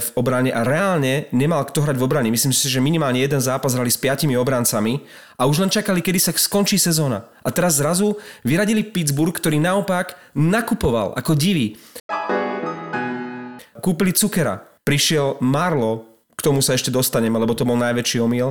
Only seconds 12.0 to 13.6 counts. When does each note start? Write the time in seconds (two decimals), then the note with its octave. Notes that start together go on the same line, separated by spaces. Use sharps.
12.09 E5 G#5 A5 B5 D6
12.29 G3 B3 D4 F#4 G#4 B4
12.63 E3 D#6
12.93 B2 G#5 F#6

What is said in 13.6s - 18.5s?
Kúpili Cukera, prišiel Marlo, k tomu sa ešte dostaneme, lebo to bol najväčší omyl.